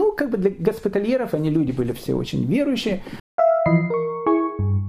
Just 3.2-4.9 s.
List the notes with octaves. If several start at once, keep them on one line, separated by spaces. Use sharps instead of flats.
E5 F5
E3 F3 D#5 B5 C7
A#4 C#6
E4 G#4 G#5 C#6
G2